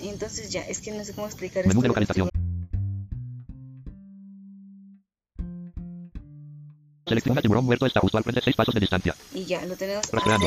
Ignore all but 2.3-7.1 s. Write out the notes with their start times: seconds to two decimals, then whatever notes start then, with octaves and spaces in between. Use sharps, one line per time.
2.34 F2
2.73 G2
3.12 B2
3.49 C3
3.87 G3
5.39 F3
5.77 F3
6.15 D3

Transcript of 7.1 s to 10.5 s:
Selecciona tiburón muerto está justo al frente, 6 pasos de distancia. Y ya, lo tenemos a Rastreando.